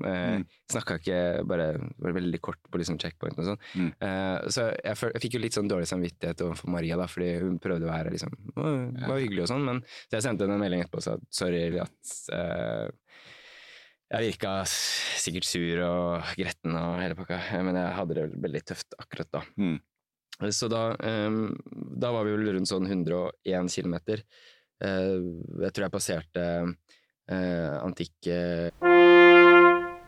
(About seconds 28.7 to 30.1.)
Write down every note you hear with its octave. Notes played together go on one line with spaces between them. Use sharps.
F3 F4